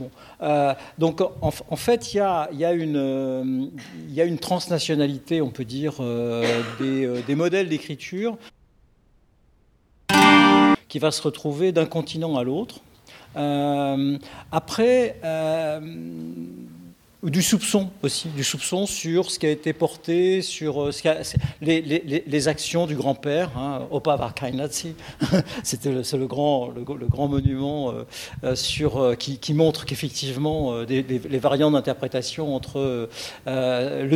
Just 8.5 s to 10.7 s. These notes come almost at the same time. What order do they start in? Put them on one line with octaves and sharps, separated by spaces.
G3 D4 G4 A#3